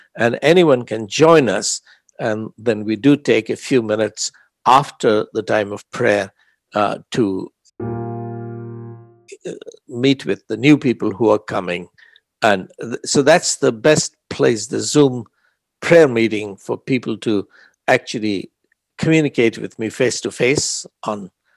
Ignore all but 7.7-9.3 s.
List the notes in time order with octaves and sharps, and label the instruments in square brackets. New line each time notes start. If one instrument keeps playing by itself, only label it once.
[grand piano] A#2 G3 F4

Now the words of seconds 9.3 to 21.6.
uh, meet with the new people who are coming. And th- so that's the best place, the Zoom prayer meeting for people to actually communicate with me face to face on